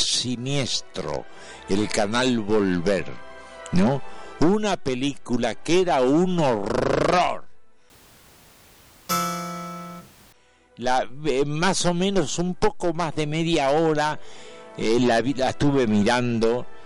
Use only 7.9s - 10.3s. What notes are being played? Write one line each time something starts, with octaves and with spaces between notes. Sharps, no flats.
F3 E4 B4 E5 C6 D6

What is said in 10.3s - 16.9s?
Eh, más o menos un poco más de media hora eh, la, la estuve mirando